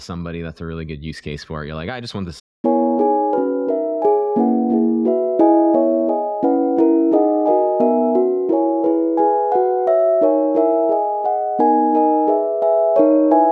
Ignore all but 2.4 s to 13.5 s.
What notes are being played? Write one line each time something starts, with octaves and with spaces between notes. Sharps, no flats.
B3 E4 A#4 C#5 G#5
D#4 G#4 C#5 G#5
C#4 F#4 B4
D#4 A#4 E5
G#4 C#5 G#5
A#3 C#4 E4 B4 F#5
A#3 E4 G#4
F#4 B4 E5
E4 G#4 D#5 G#5
B3 E4 A#4 C#5 E5
G#4 D#5 G#5
C#4 E4 B4 F#5
C#4 E4 A#4
D#4 G#4 D#5 F#5
F#4 A#4 D#5 G#5
B3 D#4 A#4 E5 G#5
C#4 F#4 B4
E4 A#4 C#5 G#5
E4 G#4 B4
G#4 B4 E5 G#5
F#4 B4 F#5
F#4 C#5 E5
D#4 A#4 C#5 G#5
E4 A#4 E5 G#5
G#4 D#5 G#5
G#4 D#5 F#5
B3 D#4 A#4 D#5 G#5
D#4 A#4 D#5 G#5
G#4 B4 E5
G#4 B4 E5 G#5
D#4 A#4 C#5
E4 B4 E5 G#5